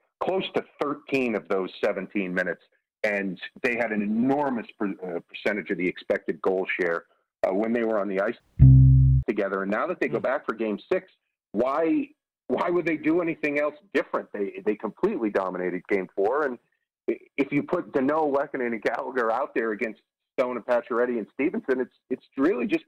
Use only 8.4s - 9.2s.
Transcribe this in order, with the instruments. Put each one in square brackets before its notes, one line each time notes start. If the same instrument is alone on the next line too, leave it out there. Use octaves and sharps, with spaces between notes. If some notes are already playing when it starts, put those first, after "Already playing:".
[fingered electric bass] C2 C3 C4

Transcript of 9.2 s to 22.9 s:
together. And now that they go hmm. back for Game Six, why why would they do anything else different? They they completely dominated Game Four, and if you put Danault, Lehkonen, and Gallagher out there against Stone and Pacioretty and Stevenson, it's it's really just